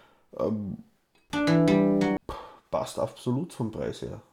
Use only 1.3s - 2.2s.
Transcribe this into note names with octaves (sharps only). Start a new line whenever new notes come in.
D4
E3
G3
F#3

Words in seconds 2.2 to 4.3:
passt absolut vom Preis her.